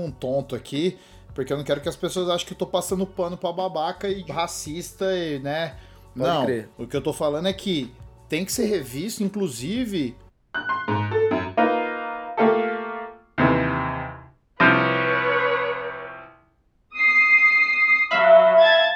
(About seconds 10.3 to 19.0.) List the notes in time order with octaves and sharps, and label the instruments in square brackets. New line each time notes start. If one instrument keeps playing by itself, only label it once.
[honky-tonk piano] F#6
C6
G#2
A4
F#2
[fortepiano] A#3 D#4 F4 B4
A3 A#3 F4 G4 A4
D#2 C3 E3
[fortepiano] C2 C3 F3 [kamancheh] B4 C#5
[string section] D#6 C7
[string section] F#3 [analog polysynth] E5 F5 B5
[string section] A5 G#6 A6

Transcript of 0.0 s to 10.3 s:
um tonto aqui, porque eu não quero que as pessoas achem que eu tô passando pano pra babaca e racista e, né? Pode não, crer. o que eu tô falando é que tem que ser revisto, inclusive,